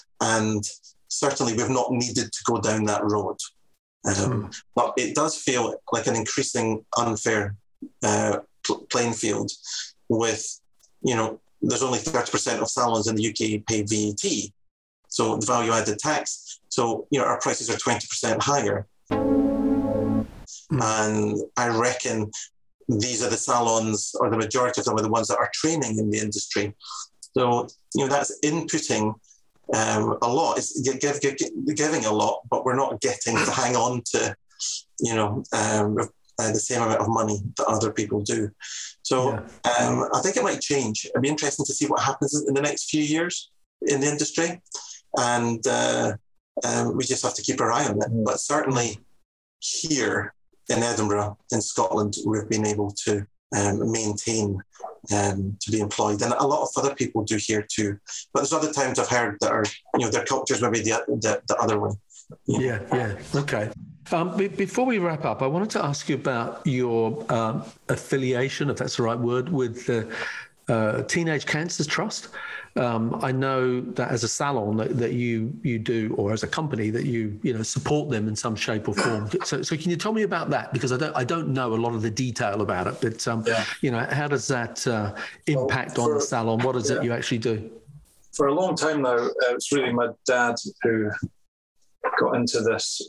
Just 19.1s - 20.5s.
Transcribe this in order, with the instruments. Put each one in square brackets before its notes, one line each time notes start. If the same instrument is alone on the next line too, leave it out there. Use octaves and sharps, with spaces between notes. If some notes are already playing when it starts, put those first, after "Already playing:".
[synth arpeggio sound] G#2 A3 C4 C#4